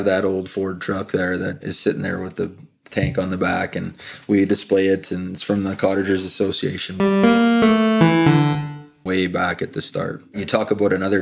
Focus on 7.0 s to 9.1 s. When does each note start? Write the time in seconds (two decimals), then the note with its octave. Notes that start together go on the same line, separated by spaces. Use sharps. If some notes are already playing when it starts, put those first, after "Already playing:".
Already playing: G3
7.24 A#3
7.62 A3
8.01 E3
8.26 D3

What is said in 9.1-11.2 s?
way back at the start you talk about another